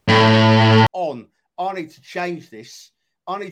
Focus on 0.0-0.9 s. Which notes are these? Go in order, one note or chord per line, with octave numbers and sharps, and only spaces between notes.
A2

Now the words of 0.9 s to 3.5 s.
on. I need to change this. I need